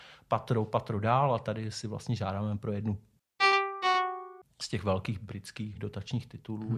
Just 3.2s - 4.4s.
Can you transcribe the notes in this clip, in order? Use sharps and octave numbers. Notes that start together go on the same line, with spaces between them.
G4
F#4